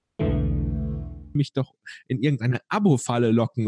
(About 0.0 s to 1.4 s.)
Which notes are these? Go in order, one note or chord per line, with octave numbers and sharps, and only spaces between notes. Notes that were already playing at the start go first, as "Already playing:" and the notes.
B1 E2 G#2 D3 E3 A3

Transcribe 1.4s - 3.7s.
mich doch in irgendeine Abo-Falle locken